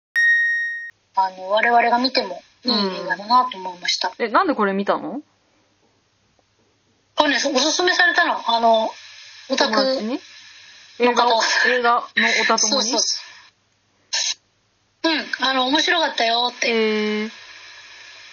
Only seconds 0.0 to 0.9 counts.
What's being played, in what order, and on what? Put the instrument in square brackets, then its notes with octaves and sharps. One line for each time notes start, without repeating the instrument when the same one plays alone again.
[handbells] A#6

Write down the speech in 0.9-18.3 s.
あの我々が見てもいい映画だなと思いました、え、なんでこれ見たの？これねおすすめされたのあのオタク。映画を？の方、映画のおたそうそうそう。うんあの面白かったよって。